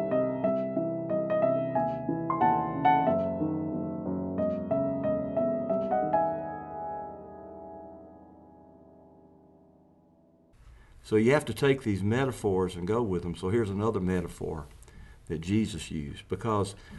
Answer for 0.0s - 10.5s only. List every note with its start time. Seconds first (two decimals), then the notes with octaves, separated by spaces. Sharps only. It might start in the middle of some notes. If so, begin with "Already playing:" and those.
Already playing: C2 D#3 E5
0.11 C3 D#5
0.43 C2 E5
0.76 E3 E5
1.10 C2 D#5
1.30 D#5
1.42 C3 E5
1.75 D#2 E5 G#5
2.08 E3
2.30 C6
2.40 D#2 F#5 A5
2.74 C#3
2.85 F#5 A5
3.06 F#1 E5
3.40 D#3
3.72 F#1
4.06 F#2
4.37 E1 D#5
4.70 C#3 E5
5.03 E1 D#5
5.36 E2 E5
5.69 C2 E5
5.91 D#5 F#5
6.02 D#3
6.13 E5 G#5